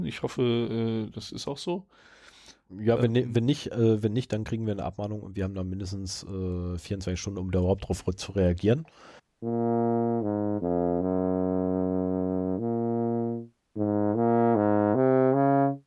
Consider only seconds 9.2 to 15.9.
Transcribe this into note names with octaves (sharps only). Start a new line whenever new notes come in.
A#2
G#2
F2
F#2
A#2
G#2
A#2
G#2
C3
C#3